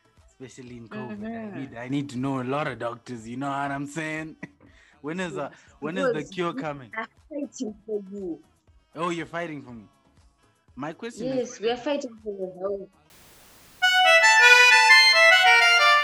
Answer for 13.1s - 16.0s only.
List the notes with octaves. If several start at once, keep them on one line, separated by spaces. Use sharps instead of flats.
F#5
E5
A5
B4
A5
C6
E5
F#5
A#4
F5
D5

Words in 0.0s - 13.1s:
especially in COVID. I Mhm. need I need to know a lot of doctors. You know what I'm saying? When is uh when is the cure coming? are fighting for you. Oh, you're fighting for me. My question is Yes, is we are fighting for your health.